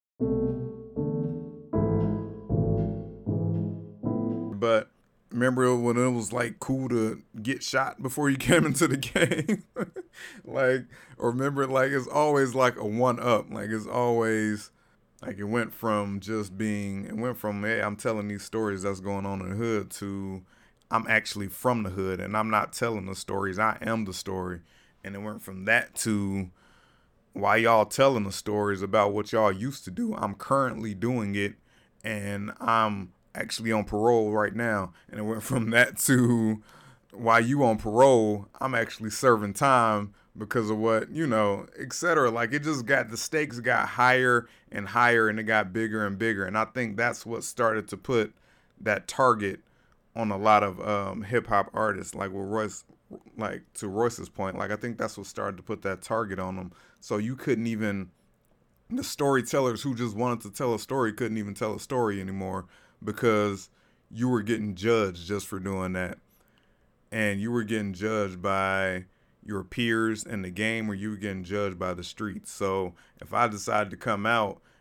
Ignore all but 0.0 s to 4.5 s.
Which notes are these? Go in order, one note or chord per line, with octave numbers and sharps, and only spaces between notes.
C2 B2 A3
E2 D3 A3 D4
G#1 G#2 E3 A3 E4
G#1 G#2 E3 A3
G#2 E3 G#3
A2 F3 B3 E4